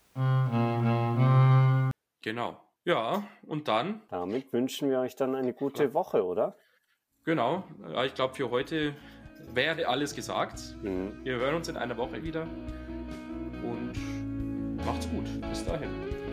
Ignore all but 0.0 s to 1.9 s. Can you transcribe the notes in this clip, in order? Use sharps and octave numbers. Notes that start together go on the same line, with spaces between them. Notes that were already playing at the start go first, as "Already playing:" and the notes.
C3
A#2
A#2
C3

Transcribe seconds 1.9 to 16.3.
Genau. Ja, und dann? Damit wünschen wir euch dann eine gute ja. Woche, oder? Genau. Ja, ich glaube, für heute wäre alles gesagt. Mhm. Wir hören uns in einer Woche wieder. Und macht's gut. Bis dahin.